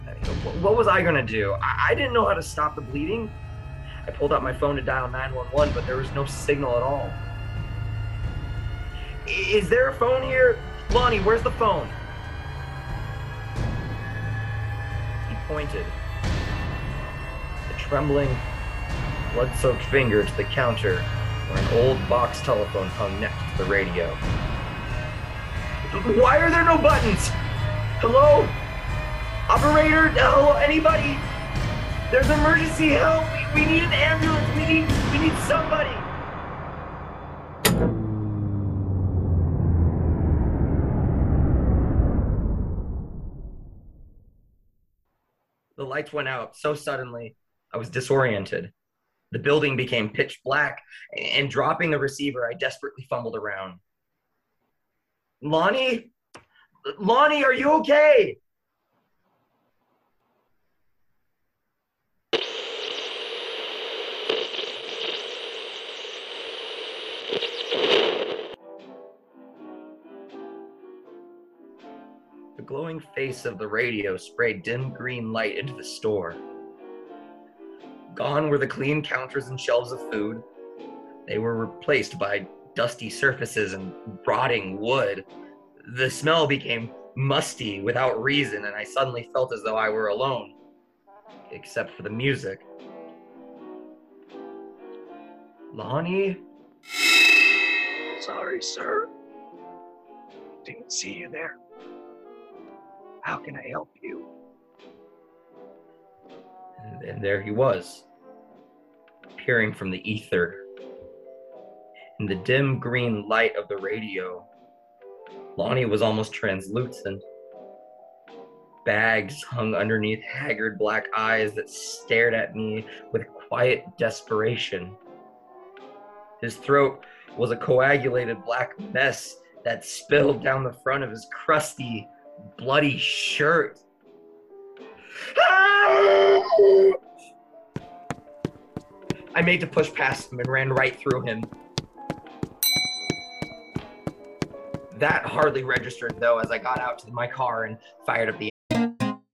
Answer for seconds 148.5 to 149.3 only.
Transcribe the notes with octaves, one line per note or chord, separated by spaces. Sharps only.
D#4
A#3 D4
G#3 C4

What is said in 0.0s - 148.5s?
What was I gonna do? I didn't know how to stop the bleeding. I pulled out my phone to dial 911, but there was no signal at all. Is there a phone here? Lonnie, where's the phone? He pointed. Trembling, blood soaked finger to the counter where an old box telephone hung next to the radio. Why are there no buttons? Hello? Operator? Hello? Anybody? There's emergency help! We, we need an ambulance! We need we need somebody! The lights went out so suddenly, I was disoriented. The building became pitch black, and dropping the receiver, I desperately fumbled around. Lonnie? Lonnie, are you okay? The glowing face of the radio sprayed dim green light into the store. Gone were the clean counters and shelves of food. They were replaced by dusty surfaces and rotting wood. The smell became musty without reason, and I suddenly felt as though I were alone, except for the music. Lonnie? Sorry, sir. Didn't see you there. How can I help you? And, and there he was, appearing from the ether. In the dim green light of the radio, Lonnie was almost translucent. Bags hung underneath haggard black eyes that stared at me with quiet desperation. His throat was a coagulated black mess that spilled down the front of his crusty, bloody shirt. I made to push past him and ran right through him. That hardly registered, though, as I got out to my car and fired up the